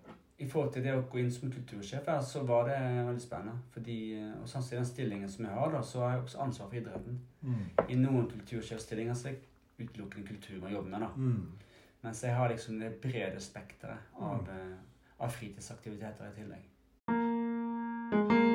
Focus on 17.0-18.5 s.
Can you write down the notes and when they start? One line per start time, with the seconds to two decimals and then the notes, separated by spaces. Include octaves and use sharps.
17.08 A#3
18.12 G#3
18.30 A#3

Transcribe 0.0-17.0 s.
i forhold til det å gå inn som kultursjef her, så var det veldig spennende. Fordi, eh, og sånn i den stillingen som jeg har, da, så har jeg også ansvar for idretten. Mm. I noen kultursjefstillinger så er det utelukkende kultur man jobber med. da. Mm. Mens jeg har liksom det brede spekteret av, eh, av fritidsaktiviteter i tillegg.